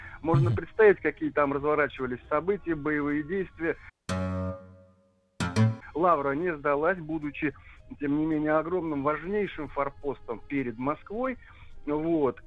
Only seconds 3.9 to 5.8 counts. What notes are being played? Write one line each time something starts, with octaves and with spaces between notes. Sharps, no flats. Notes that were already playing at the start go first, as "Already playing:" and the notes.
F#2
F2
A2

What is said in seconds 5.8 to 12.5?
Лавра не сдалась, будучи, тем не менее, огромным, важнейшим форпостом перед Москвой. Вот.